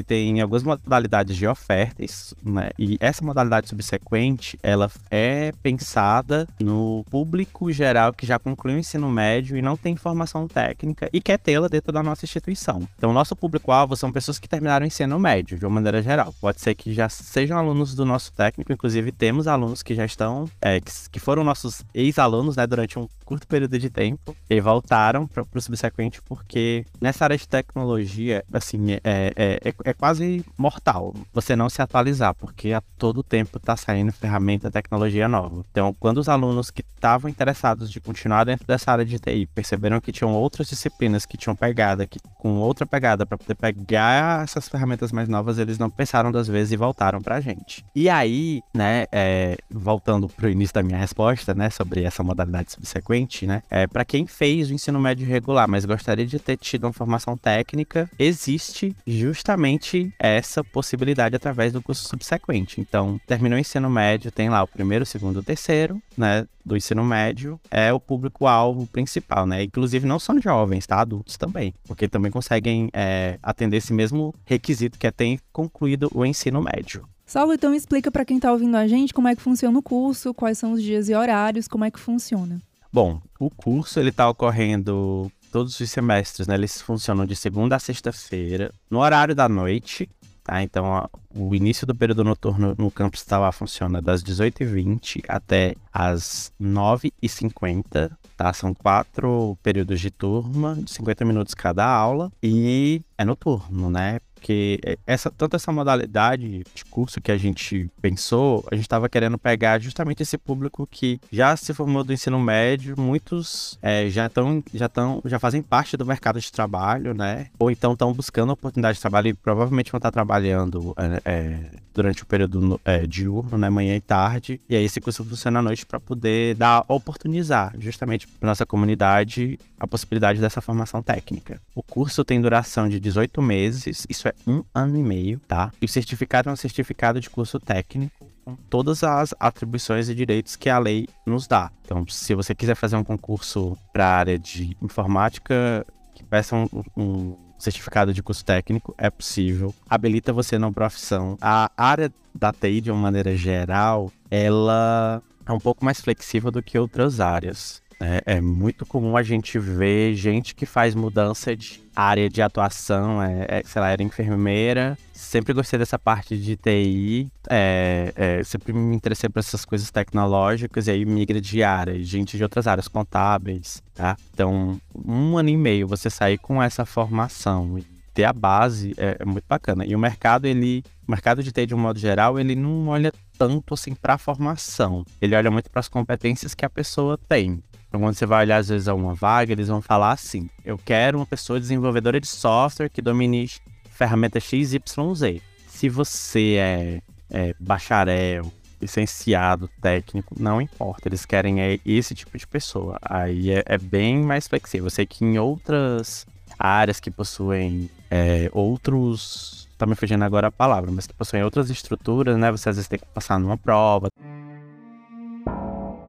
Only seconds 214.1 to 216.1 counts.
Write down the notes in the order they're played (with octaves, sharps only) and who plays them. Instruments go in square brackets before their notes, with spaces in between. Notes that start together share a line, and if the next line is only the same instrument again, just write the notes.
[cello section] D3
A#3
[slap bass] A1 D2 G3